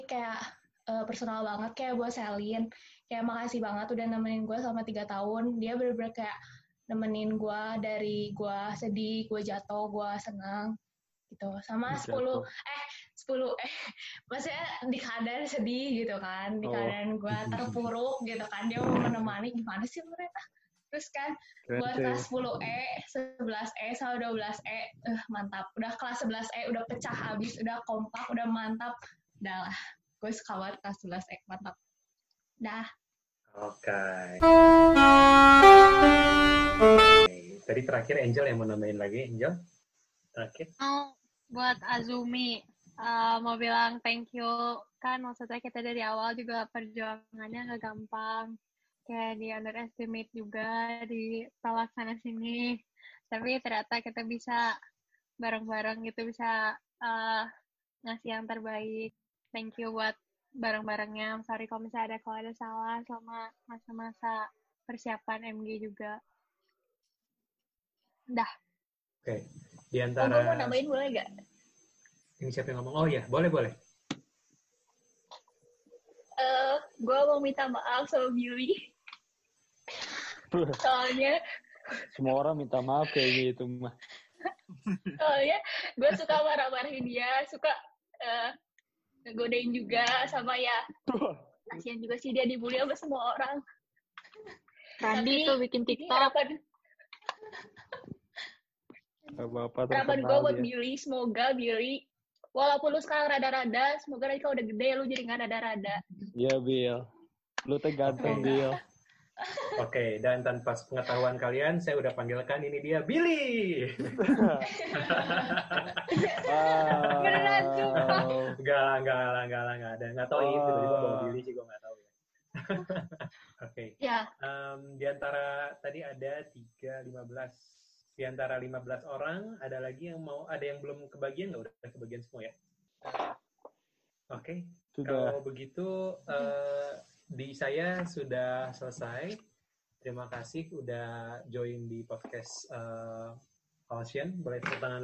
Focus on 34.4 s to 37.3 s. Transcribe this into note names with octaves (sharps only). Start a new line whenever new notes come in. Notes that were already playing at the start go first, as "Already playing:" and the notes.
E4
C#4
G4
D4
A3
A4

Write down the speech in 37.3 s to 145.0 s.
tadi terakhir Angel yang mau nambahin lagi, Angel. Terakhir. mau buat Azumi uh, mau bilang thank you. Kan maksudnya kita dari awal juga perjuangannya nggak gampang. Kayak di underestimate juga di pelaksana sini. Tapi ternyata kita bisa bareng-bareng gitu bisa uh, ngasih yang terbaik. Thank you buat bareng-barengnya. Sorry kalau misalnya ada kalau ada salah selama masa-masa persiapan MG juga dah Oke, di Oh, antara gue mau nambahin boleh gak? ini siapa yang ngomong? Oh ya, boleh boleh. Eh, gue mau minta maaf sama Billy. soalnya Semua orang minta maaf kayak gitu mah. soalnya gue suka marah-marahin dia suka eh, ngegodain juga sama ya kasihan juga sih dia dibully sama semua orang Randy Tapi tuh bikin ini TikTok. harapan Gak apa-apa harapan gue buat. Billy semoga Billy walaupun lu sekarang rada-rada semoga nanti kalau udah gede lu jadi nggak rada-rada Iya Bill. Lu teh ganteng Bill. Oke, dan tanpa pengetahuan kalian, saya udah panggilkan ini dia Billy. Beneran, sumpah. Enggak lah, enggak lah, enggak lah, enggak ada. Enggak tahu ini tiba-tiba Billy juga enggak tahu Oke. ya Em, di antara tadi ada 3, 15. Di antara 15 orang, ada lagi yang mau, ada yang belum kebagian nggak? Udah kebagian semua ya? Oke. Sudah. Kalau begitu, eh, di saya sudah selesai. Terima kasih udah join di podcast eh, Ocean. Boleh tepuk tangan